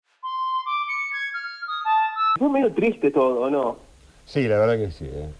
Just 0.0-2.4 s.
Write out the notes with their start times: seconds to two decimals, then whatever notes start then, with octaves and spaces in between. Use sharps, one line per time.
0.23 C6
0.65 D6
0.88 C#7
1.13 G#6
1.34 F6
1.67 D#6
1.85 A5
2.15 E6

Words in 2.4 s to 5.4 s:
Fue medio triste todo, ¿o no? Sí, la verdad que sí, eh.